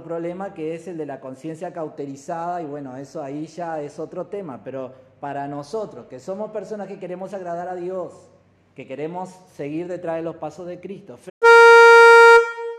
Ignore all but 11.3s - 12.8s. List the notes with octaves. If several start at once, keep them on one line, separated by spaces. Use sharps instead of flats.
A#4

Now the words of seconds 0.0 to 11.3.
problema que es el de la conciencia cauterizada y bueno, eso ahí ya es otro tema, pero para nosotros, que somos personas que queremos agradar a Dios, que queremos seguir detrás de los pasos de Cristo,